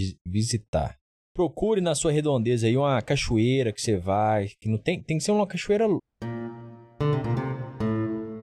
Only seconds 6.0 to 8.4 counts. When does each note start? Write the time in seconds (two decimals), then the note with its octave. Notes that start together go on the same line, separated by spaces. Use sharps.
6.22 A#2
7.01 D3
7.13 C3
7.24 A#2
7.37 C3
7.80 A2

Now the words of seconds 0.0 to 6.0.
visitar. Procure na sua redondeza aí uma cachoeira que você vai, que não tem, tem que ser uma cachoeira